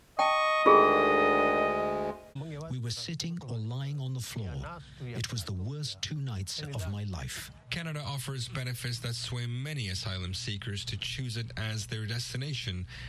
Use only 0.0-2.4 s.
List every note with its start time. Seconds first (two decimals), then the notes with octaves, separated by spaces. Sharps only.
0.19 D#5 G5 A5 C#6
0.66 D2 D3 D#3 G#3 F4 G4 G#4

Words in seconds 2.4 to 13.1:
We were sitting or lying on the floor. It was the worst two nights of my life. Canada offers benefits that sway many asylum seekers to choose it as their destination